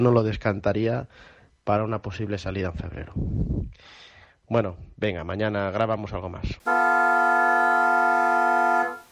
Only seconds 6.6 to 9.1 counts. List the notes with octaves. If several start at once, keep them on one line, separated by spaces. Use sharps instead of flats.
B3 F4 A4